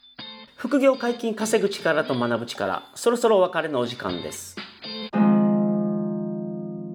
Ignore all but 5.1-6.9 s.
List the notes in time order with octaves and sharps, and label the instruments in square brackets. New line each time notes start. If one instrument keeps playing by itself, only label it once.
[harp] D#3 F3 G#3 C4